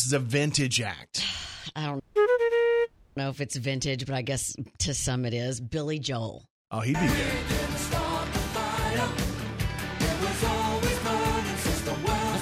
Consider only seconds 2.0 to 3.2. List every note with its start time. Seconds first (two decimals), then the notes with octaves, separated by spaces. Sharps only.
2.16 G#4
2.27 B4
2.39 A#4
2.51 A#4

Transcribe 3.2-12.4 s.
know if it's vintage, but I guess to some it is. Billy Joel. Oh, he'd be good. I